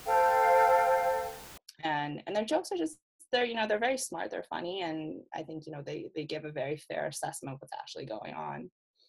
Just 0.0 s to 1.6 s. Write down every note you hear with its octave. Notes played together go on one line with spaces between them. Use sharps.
A4 C5 F5 G5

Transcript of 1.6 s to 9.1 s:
and and their jokes are just they're you know they're very smart they're funny and i think you know they they give a very fair assessment of what's actually going on